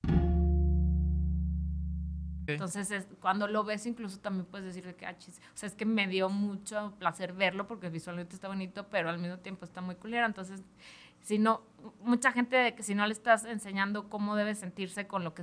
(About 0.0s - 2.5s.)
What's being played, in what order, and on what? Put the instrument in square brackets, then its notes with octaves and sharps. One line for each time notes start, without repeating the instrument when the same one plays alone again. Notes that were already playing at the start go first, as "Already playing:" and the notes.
[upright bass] D2 F3